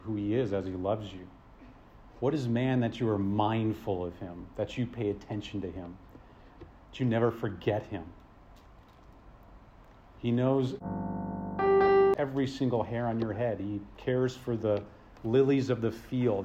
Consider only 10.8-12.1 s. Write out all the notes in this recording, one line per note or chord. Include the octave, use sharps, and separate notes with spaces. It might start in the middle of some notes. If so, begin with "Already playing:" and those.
Already playing: G1 F2
G4
G4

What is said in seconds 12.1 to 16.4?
every single hair on your head. He cares for the lilies of the field.